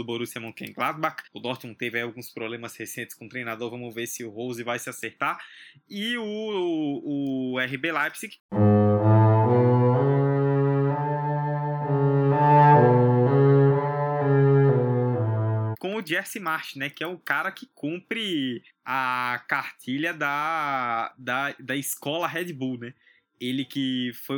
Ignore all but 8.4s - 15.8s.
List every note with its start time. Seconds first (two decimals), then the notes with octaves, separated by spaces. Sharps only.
8.53 G#2
9.01 A2
9.47 B2
9.96 C#3
10.90 D3
11.84 C#3
12.32 D3
12.79 B2
13.27 C#3
13.74 D3
14.21 C#3
14.69 B2
15.16 A2